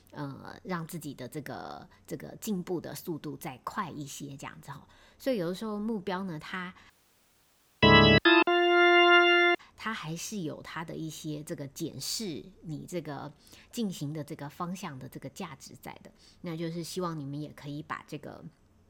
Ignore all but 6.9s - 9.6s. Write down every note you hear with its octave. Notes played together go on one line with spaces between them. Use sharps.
D#2 A2 D3 G#3 E5 B5
E4 F4 A5 D#6
F4 F5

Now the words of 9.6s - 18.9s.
它还是有它的一些这个检视你这个进行的这个方向的这个价值在的。那就是希望你们也可以把这个